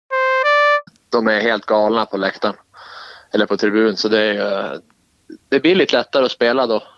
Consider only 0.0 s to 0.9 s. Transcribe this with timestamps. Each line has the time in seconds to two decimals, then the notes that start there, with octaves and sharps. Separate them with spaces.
0.12 C5
0.43 D5